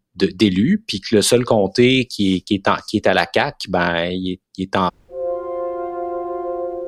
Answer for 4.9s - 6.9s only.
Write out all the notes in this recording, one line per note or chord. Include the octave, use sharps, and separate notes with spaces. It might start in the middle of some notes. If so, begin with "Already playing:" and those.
F4 F#4 C5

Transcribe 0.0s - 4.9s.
d'élu, puis que le seul comté qui est, à la CAQ, ben, il est, en